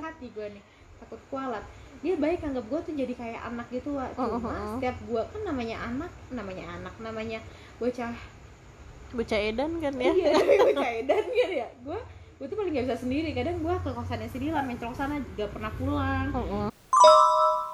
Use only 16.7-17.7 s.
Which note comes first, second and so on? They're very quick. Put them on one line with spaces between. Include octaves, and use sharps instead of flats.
C6 D6 B5 D#5 E6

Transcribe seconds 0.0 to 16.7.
hati gue nih takut kualat dia baik anggap gue tuh jadi kayak anak gitu wa cuma Mm-mm. setiap gue kan namanya anak namanya anak namanya bocah Bocah Edan kan ya? iya bocah edan kan ya gue gue tuh paling gak bisa sendiri kadang gue ke kosannya si Dilan mencolok sana gak pernah pulang Heeh.